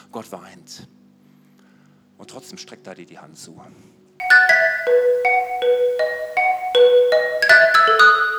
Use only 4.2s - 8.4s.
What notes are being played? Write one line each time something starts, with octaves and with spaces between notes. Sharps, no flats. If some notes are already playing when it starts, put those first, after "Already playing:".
Already playing: F#5
F#6 A6
E5 G#6 B6
B4
F#5
B4
D#5
F#5
B4
D#5
G#6
E5 F#6 A6
E6 G#6
A4
D#6 F#6